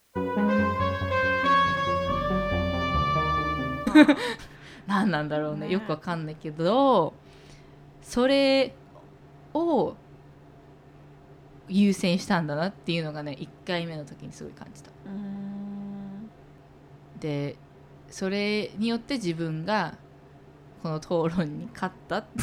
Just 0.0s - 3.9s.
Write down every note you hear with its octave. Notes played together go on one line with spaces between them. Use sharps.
F#2 B4
G#3
C5
F#2
F#2 C#5
F#2
C5
F#2
F2 C#5
G1
C#5
F2
G1 D5
F#3
F2
C3
D2
D#3
D2
C3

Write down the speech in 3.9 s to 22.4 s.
な。何なんだろうね。ねよくわかんないけどそれを 優先したんだなっていうのがね1回目の時にすごい感じた。うんでそれによって自分がこの討論に勝ったっ